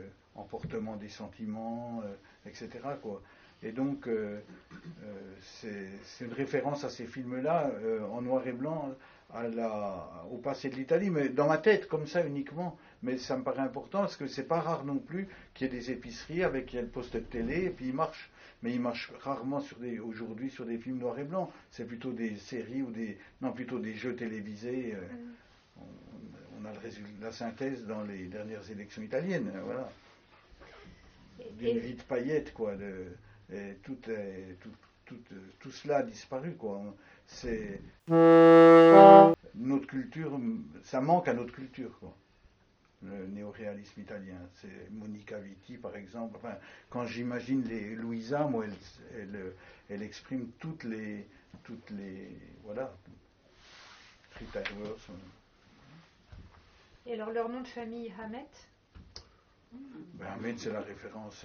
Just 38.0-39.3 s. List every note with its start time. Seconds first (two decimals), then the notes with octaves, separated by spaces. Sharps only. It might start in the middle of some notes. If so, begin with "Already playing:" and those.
38.10 E3
38.92 G3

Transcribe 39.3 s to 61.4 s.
notre culture, ça manque à notre culture, quoi. Le néoréalisme italien, c'est Monica Vitti, par exemple. Enfin, quand j'imagine les Louisa, moi, elle, elle, exprime toutes les, toutes les, voilà, Et alors leur nom de famille, Hamet ben, Hamet, c'est la référence.